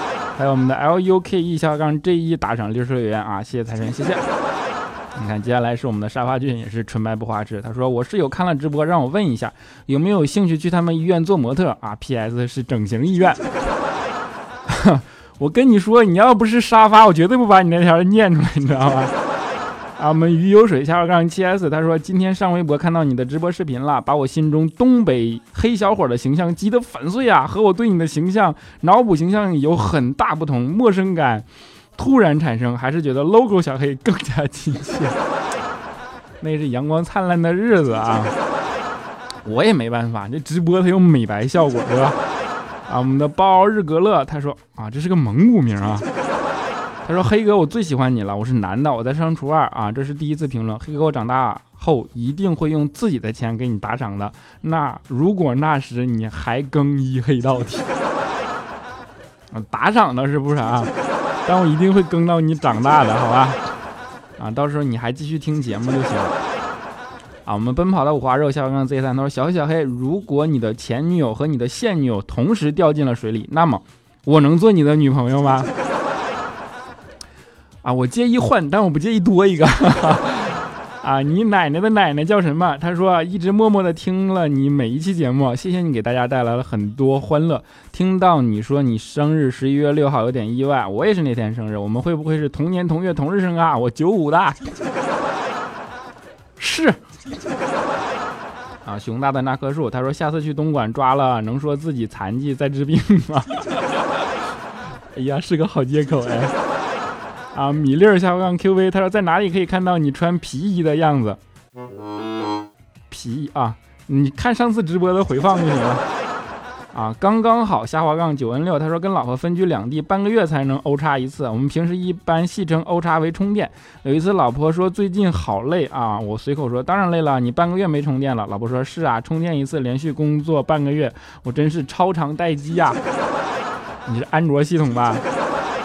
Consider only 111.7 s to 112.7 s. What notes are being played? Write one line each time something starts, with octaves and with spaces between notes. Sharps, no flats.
B2
G2
G#2
A2
G#2